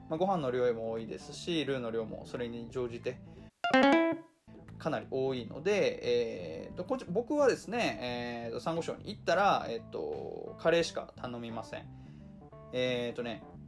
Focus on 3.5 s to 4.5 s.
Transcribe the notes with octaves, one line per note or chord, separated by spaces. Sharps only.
F5
C4
C#4
E4